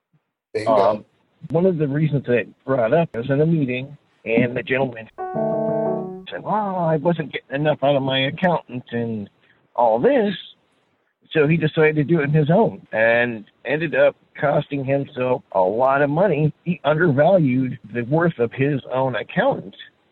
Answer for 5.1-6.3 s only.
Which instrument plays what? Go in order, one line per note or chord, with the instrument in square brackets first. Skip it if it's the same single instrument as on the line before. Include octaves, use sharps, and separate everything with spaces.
[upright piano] F#4
[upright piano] D#3 [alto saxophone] A3
[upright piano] D#3
D#3
F#3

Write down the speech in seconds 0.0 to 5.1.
Um, one of the reasons that I brought up was in a meeting, and the gentleman